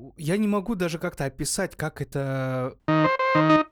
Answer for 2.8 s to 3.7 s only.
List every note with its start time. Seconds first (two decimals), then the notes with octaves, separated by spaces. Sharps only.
2.88 D#3
3.04 C5
3.19 C5
3.35 D#3
3.50 D#4